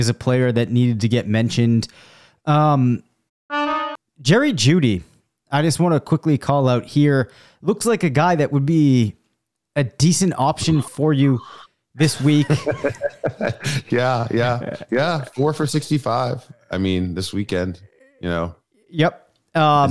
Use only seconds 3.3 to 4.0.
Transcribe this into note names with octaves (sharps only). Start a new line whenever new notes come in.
D4
D#4